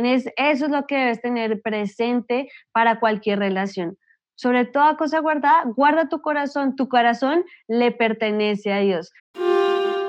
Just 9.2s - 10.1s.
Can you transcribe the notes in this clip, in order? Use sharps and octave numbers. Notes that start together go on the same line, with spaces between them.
F4 G4